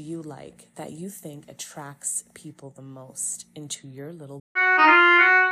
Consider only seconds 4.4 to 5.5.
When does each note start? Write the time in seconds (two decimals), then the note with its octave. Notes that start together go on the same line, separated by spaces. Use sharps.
4.56 F#4
4.78 D#4
4.87 F4
5.19 F#4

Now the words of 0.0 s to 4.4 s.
you like that you think attracts people the most into your little